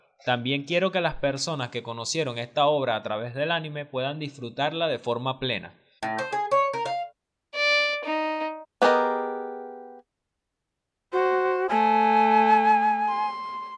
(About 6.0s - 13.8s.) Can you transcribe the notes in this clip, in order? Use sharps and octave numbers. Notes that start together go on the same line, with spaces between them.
A2
C5
G#4
C#5
A#4
F5
D5
D#4
B3 G4 G#4 A#4 D#5
F#4 C5
A3 G#5
C6